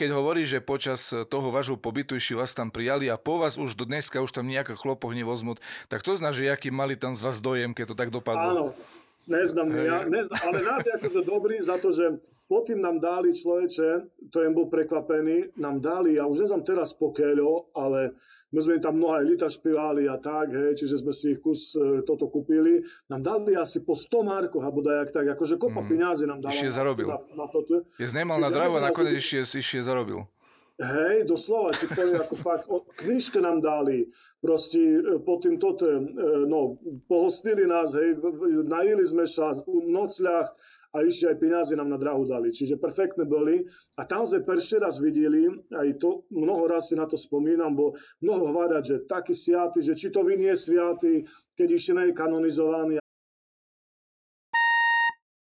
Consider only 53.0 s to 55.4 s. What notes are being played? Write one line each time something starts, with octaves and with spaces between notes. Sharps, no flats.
A#5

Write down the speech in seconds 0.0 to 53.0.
keď hovorí, že počas toho vášho pobytu ešte vás tam prijali a po vás už do dneska už tam nejaká chlopoch nevozmú, tak to zná, že aký mali tam z vás dojem, keď to tak dopadlo. Áno, neznám, ja, neznám ale nás je akože dobrý za to, že potom nám dali človeče, to jem bol prekvapený, nám dali, ja už neznám teraz pokeľo, ale my sme tam mnohé lita špívali a tak, hej, čiže sme si ich kus e, toto kúpili. Nám dali asi po 100 markoch, alebo dajak tak, akože kopa mm. peňazí nám dala. Ešte zarobil. Na, na toto. Je znemal na drahu a nakoniec ešte zarobil. Hej, doslova ti poviem, ako fakt, knižke nám dali, proste e, po tým toto, e, no, pohostili nás, hej, najili sme sa v nocľach, a ešte aj peniaze nám na drahu dali. Čiže perfektné boli. A tam sme prvý raz videli, aj to mnoho raz si na to spomínam, bo mnoho hľadať, že taký sviatý, že či to vy nie je sviatý, keď ešte nie je kanonizovaný